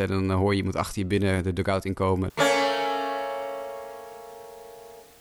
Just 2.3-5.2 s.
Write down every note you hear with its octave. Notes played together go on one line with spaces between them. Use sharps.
A3 A#3 C#4